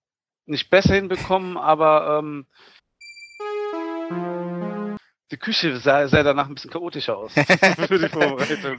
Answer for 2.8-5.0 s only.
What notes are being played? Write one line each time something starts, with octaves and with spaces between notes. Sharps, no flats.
D7
G#4
E4
F3
G#3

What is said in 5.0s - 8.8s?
die Küche sah, sah danach ein bisschen chaotischer aus für die Vorbereitung.